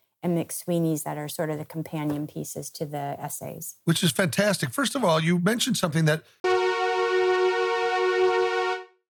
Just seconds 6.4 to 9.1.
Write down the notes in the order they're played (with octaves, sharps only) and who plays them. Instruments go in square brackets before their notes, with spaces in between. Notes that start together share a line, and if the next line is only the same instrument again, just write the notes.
[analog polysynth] F#4 A#4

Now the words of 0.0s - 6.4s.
and McSweeney's that are sort of the companion pieces to the essays. which is fantastic. First of all, you mentioned something that